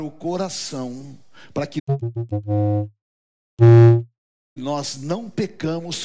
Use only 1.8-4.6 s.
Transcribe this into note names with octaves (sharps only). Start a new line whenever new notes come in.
C#3
A#2
A#2
G#2
G#2
A#2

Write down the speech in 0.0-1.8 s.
o coração para que